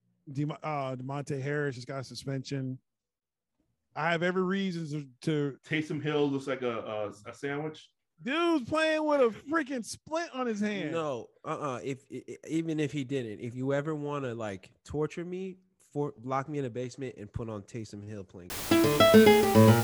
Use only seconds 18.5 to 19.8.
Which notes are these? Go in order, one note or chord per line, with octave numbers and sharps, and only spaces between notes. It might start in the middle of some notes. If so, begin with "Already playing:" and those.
E4
D3
E5
A3
G#4
G4
A2
A#2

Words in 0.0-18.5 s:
De- uh, Deonte Harris just got a suspension. I have every reason to, to Taysom Hill looks like a a, a sandwich. dude's playing with a freaking splint on his hand. No, uh, uh If i- i- even if he didn't, if you ever want to like torture me, for lock me in a basement and put on Taysom Hill playing